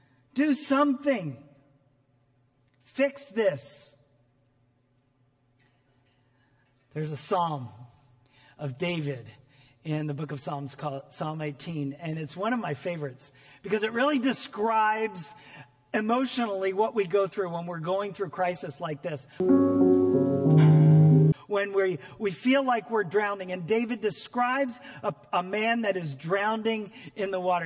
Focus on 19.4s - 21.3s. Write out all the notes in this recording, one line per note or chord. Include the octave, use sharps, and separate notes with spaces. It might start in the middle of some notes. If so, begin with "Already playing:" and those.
Already playing: F#3
C#4
F#3
C#3
D#3
D#3
C3